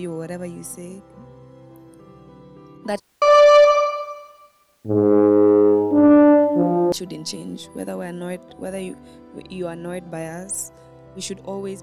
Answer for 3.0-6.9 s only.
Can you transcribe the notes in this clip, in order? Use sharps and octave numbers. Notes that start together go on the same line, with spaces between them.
D5
G#2
D4
F3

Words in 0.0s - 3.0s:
you or whatever you say, that